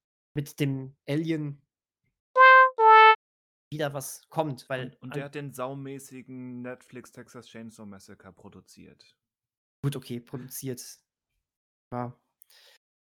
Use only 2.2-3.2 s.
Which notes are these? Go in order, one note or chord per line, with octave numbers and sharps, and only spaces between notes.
C5
A4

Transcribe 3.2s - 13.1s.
wieder was kommt, weil Und und der hat den saumäßigen Netflix Texas Chainsaw Massacre produziert. Gut, okay, produziert. Ja.